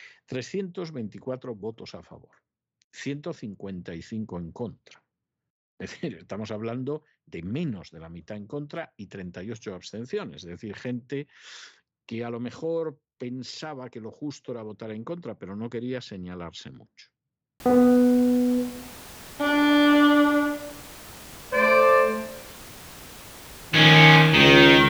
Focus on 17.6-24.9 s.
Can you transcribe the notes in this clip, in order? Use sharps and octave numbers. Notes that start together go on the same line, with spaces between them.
B3
D4
A3 C5 D5
D#3 F3 C#4
C#2 D#3